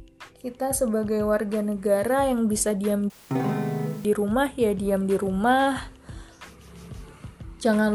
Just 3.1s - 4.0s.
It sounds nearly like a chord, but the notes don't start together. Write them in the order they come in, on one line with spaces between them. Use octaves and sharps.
C3 B3 D#3 G#3 A3